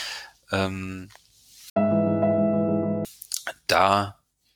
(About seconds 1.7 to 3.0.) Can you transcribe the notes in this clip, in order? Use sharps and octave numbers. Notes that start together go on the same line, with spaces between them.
G#2 E5
E3
G#2
E3 E5
G#2
E3
G#2
E3